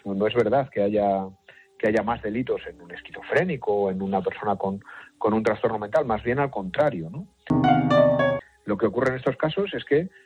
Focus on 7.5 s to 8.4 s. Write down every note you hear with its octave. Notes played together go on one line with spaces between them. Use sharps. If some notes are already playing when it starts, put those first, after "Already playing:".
Already playing: E2 C3 D#3
F#5
F5
D5
D#5
C#5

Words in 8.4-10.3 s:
Lo que ocurre en estos casos es que